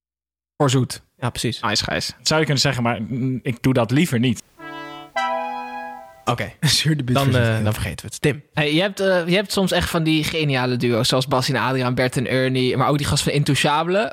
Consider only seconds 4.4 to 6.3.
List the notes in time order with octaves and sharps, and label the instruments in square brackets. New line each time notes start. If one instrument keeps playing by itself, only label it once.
[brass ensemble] D3 E4
[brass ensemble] B3 G#5 [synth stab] E5 G5 B5